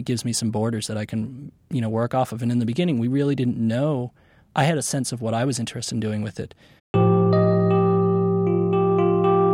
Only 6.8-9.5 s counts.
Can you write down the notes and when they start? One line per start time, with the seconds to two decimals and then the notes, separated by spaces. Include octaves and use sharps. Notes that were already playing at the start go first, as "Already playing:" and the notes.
6.94 A2 F3 G4
7.33 D#5
7.71 G4
8.47 F4
8.73 G4
8.98 F4
9.24 G4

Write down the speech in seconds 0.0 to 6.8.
gives me some borders that I can you know work off of." And in the beginning, we really didn't know. I had a sense of what I was interested in doing with it,